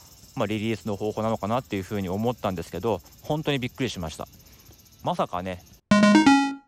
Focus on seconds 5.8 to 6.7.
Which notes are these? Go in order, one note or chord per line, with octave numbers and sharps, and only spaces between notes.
G#3
G#3
D#4
C#4